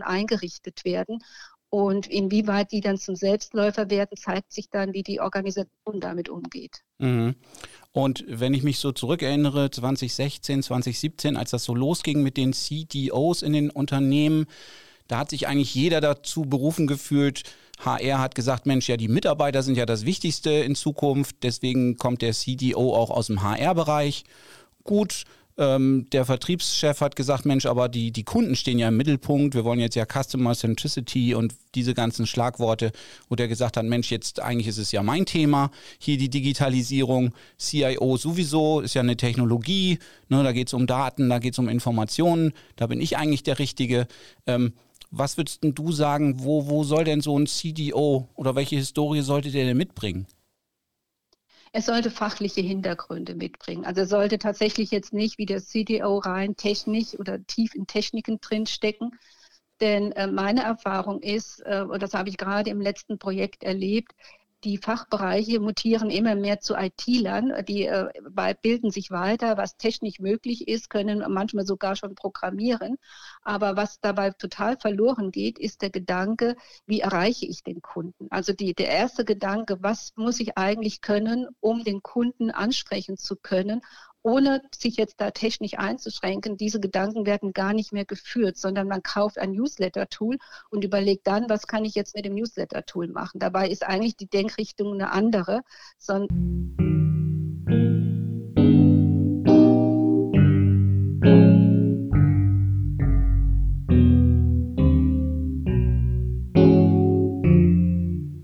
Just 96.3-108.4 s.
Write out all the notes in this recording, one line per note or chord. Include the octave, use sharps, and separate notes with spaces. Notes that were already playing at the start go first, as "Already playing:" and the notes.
Already playing: C#2 C3 F3
F#2 D#3 F#3
A2 E3 G3 A#3
G2 D#3 G#3 B3 D4
A#2 F#3 B3 D#4 G4
G2 D3 G3
A2 F3 G#3 C#4
A1 G2 D3
G1 F#2 C#3
E2 B2 F#3 B3
D#2 D3 G3 C4
C2 B2 F#3
G2 E3 G#3 C#4 F#4
F2 D3 F3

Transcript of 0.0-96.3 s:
eingerichtet werden. Und inwieweit die dann zum Selbstläufer werden, zeigt sich dann, wie die Organisation damit umgeht. Mhm. Und wenn ich mich so zurückerinnere, 2016, 2017, als das so losging mit den CDOs in den Unternehmen, da hat sich eigentlich jeder dazu berufen gefühlt. HR hat gesagt, Mensch, ja, die Mitarbeiter sind ja das Wichtigste in Zukunft. Deswegen kommt der CDO auch aus dem HR-Bereich. Gut, ähm, der Vertriebschef hat gesagt, Mensch, aber die, die Kunden stehen ja im Mittelpunkt. Wir wollen jetzt ja Customer Centricity und diese ganzen Schlagworte, wo der gesagt hat, Mensch, jetzt eigentlich ist es ja mein Thema, hier die Digitalisierung, CIO sowieso, ist ja eine Technologie, ne, da geht es um Daten, da geht es um Informationen, da bin ich eigentlich der Richtige. Ähm, was würdest du sagen, wo, wo soll denn so ein CDO oder welche Historie sollte der denn mitbringen? Er sollte fachliche Hintergründe mitbringen. Also er sollte tatsächlich jetzt nicht wie der CDO rein technisch oder tief in Techniken drinstecken. Denn äh, meine Erfahrung ist, äh, und das habe ich gerade im letzten Projekt erlebt, die Fachbereiche mutieren immer mehr zu IT-Lern. Die äh, bilden sich weiter, was technisch möglich ist, können manchmal sogar schon programmieren. Aber was dabei total verloren geht, ist der Gedanke, wie erreiche ich den Kunden? Also die, der erste Gedanke, was muss ich eigentlich können, um den Kunden ansprechen zu können ohne sich jetzt da technisch einzuschränken, diese Gedanken werden gar nicht mehr geführt, sondern man kauft ein Newsletter-Tool und überlegt dann, was kann ich jetzt mit dem Newsletter-Tool machen. Dabei ist eigentlich die Denkrichtung eine andere, sondern